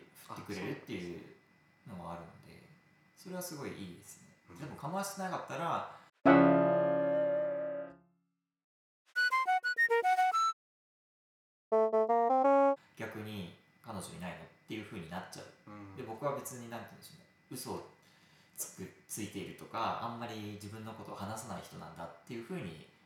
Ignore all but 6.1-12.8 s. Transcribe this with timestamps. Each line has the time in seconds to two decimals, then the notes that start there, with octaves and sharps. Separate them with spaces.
6.26 C#3 F3 C#4 E4 D5 E5 F#5
9.16 F#6
9.31 C6
9.47 F#5
9.64 F#6
9.77 A#6
9.90 A#4
10.03 F#5
10.17 F#5
10.33 E6
11.72 A3
11.93 A3
12.09 A#3
12.29 C4
12.44 C#4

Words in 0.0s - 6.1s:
振ってくれるっていうのはあるのでそれはすごいいいですね、うん。でもかましてなかったら